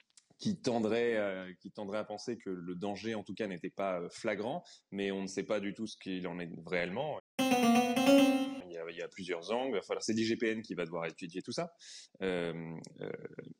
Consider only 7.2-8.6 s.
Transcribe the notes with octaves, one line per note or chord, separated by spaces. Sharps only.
C4
B3
A#3
B3
C4
C#4
C4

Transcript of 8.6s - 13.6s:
Il y a, il y a plusieurs angles. Enfin, c'est l'IGPN qui va devoir étudier tout ça. Euh, euh,